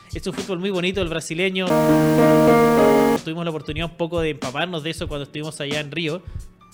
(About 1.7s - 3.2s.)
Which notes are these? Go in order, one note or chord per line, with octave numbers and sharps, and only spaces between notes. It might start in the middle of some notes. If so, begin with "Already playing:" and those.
Already playing: D#3 A#3 D#4
D#3
A#3 D#4
A#3
C#4 G#4 D#5